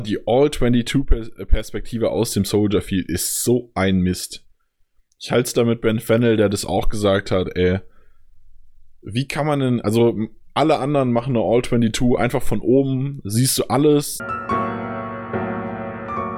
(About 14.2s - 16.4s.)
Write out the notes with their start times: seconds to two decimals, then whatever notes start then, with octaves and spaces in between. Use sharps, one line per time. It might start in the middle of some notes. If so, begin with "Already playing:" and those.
Already playing: B1 A2 F#3 A#3 F6
14.29 E6
14.49 B1 A2 F#3 A#3 C#6
15.33 B1 A2 F#3 A#3
16.08 D6
16.16 A2 F#3 A#3 C#6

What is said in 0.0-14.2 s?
die All-22-Perspektive aus dem Soldier Field ist so ein Mist. Ich halte es da mit Ben Fennel, der das auch gesagt hat, ey. Wie kann man denn, also alle anderen machen eine All-22 einfach von oben, siehst du alles,